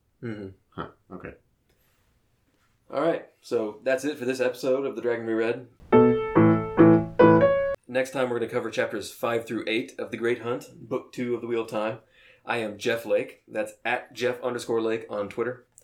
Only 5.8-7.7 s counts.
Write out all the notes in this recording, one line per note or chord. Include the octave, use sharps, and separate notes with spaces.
B2 A4
A2 E3
A2 E3
A2 E3 B4
C#5